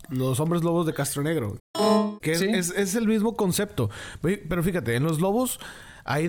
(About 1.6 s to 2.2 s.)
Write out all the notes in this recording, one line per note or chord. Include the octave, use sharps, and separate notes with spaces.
G#3 A3 E4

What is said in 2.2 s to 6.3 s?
que es, es, el mismo concepto. Pero fíjate, en los lobos hay